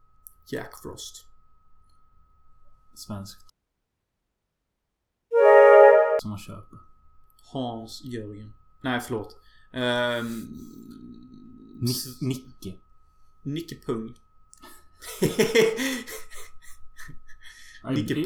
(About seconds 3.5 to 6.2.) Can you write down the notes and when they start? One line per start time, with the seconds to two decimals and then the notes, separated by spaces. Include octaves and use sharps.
5.32 A#4
5.36 C#5
5.40 G#4
5.44 D#5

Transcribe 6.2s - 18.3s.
som man köper. Hans Jörgen. Nej, förlåt. Ehm... Ni- Nicke. Nicke Pung. Nicke